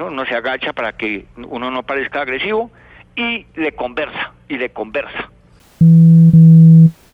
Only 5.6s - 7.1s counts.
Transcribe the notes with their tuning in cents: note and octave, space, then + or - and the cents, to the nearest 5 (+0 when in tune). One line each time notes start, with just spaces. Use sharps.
E3 +0
E3 -20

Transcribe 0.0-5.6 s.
Uno se agacha para que uno no parezca agresivo y le conversa, y le conversa.